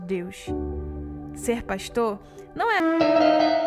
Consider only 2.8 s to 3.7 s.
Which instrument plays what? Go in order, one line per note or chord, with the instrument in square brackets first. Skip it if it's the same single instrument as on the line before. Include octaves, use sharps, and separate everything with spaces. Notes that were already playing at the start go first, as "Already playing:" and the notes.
Already playing: [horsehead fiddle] E4
[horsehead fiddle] D#4 [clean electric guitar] D5 E5
[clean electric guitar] E5
D#5 F5
E5 F#5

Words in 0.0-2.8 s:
Deus. Ser pastor não é